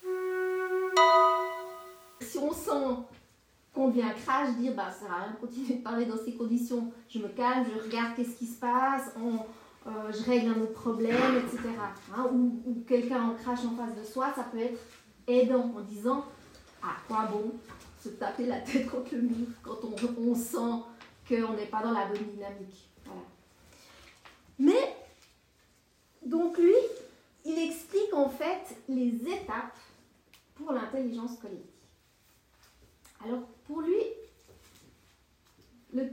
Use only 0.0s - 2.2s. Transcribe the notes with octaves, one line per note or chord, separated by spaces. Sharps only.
F#4
E5 B5 D#6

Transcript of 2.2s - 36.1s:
si on sent qu'on devient crash, dire bah, ça sert à rien de continuer de parler dans ces conditions, je me calme, je regarde qu'est-ce qui se passe, euh, je règle un autre problème, etc. Hein, ou, quelqu'un en crache en face de soi, ça peut être aidant en disant à quoi bon se taper la tête contre le mur quand on, sent qu'on n'est pas dans la bonne dynamique. Mais, donc lui, il explique en fait les étapes pour l'intelligence collective. Alors pour lui, le